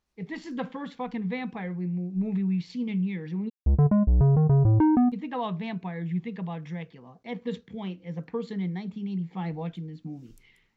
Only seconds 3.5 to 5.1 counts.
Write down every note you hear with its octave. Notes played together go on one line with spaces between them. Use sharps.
C#2
D3
G#3
B1
C#3
D#3
C#3
A2
D#4
B3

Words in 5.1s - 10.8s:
you think about vampires, you think about Dracula. At this point, as a person in 1985 watching this movie,